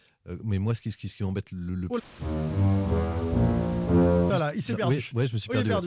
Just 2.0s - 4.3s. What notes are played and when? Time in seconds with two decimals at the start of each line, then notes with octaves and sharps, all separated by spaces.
2.20 D#2
2.50 G2
2.87 E2
3.29 A#1
3.87 F2